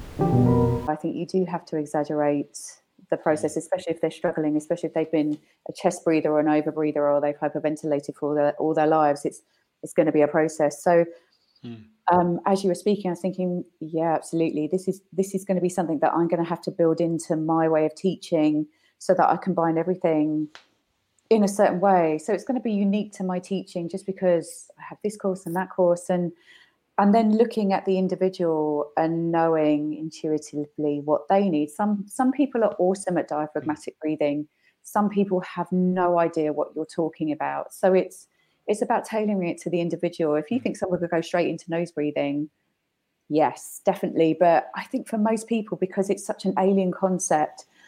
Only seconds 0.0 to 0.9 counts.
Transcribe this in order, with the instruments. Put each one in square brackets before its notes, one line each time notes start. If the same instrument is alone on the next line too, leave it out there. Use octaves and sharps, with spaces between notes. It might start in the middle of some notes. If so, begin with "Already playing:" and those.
[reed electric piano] D3 F3 G4
[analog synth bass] B2 [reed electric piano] G3
[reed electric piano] F2 A#4 B5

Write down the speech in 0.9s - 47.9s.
I think you do have to exaggerate the process, mm. especially if they're struggling, especially if they've been a chest breather or an overbreather or they've hyperventilated for all their, all their lives. It's it's going to be a process. So, mm. um, as you were speaking, I was thinking, yeah, absolutely. This is this is going to be something that I'm going to have to build into my way of teaching, so that I combine everything in a certain way. So it's going to be unique to my teaching, just because I have this course and that course, and and then looking at the individual and knowing intuitively what they need some some people are awesome at diaphragmatic breathing some people have no idea what you're talking about so it's it's about tailoring it to the individual if you think someone could go straight into nose breathing yes, definitely. But I think for most people, because it's such an alien concept,